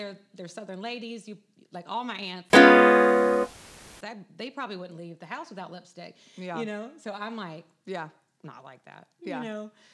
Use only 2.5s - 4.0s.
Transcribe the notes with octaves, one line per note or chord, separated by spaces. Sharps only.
G#3 B3 C#4 F4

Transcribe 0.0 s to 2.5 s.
They're they're southern ladies. You like all my aunts.